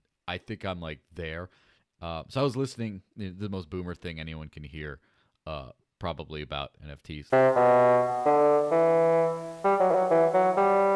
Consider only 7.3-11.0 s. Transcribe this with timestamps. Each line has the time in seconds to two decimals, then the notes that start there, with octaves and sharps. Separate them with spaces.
7.33 C3
7.56 B2
8.26 D3
8.71 E3
9.64 G3
9.80 F#3
9.91 E3
9.95 F#3
10.11 E3
10.34 F#3
10.57 G3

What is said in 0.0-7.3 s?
I think I'm like there. Uh, so I was listening the most boomer thing anyone can hear, uh, probably about NFTs.